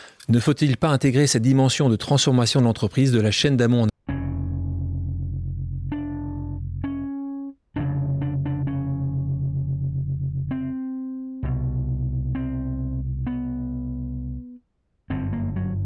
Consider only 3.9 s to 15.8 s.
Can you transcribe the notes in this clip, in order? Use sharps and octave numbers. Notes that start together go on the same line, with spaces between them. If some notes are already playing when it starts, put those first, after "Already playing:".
F1 F2 C#3 C#4
D4
C#4
F1 F2 C#3 D4
D4
D4
C#4
C4
C2 B2
C4
B3
G1 F#2 D3 C4
A#3
F#3